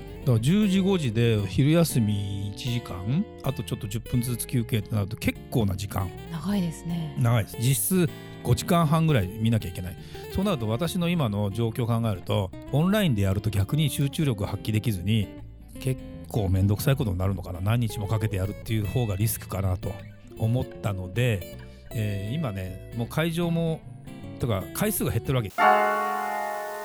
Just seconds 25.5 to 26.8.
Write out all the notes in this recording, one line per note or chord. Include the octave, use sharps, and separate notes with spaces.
G#3 F#4 A4 F5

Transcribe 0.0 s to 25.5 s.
だから10時5時で昼休み1時間？あとちょっと10分ずつ休憩ってなると結構な時間。長いですね。長いです。実質 5時間半ぐらい見なきゃいけない。そうなると私の今の状況を考えるとオンラインでやると逆に集中力を発揮できずに結構面倒くさいことになるのかな。何日もかけてやるっていう方がリスクかなと。思ったので、えー今ねもう会場もとか回数が減ってるわけ。